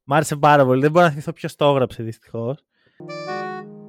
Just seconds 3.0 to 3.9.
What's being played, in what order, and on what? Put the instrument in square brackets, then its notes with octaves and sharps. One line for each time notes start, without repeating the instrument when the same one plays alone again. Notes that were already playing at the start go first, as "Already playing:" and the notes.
Already playing: [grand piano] D#3 F3
[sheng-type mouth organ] D5
[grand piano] G#3 [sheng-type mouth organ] F#4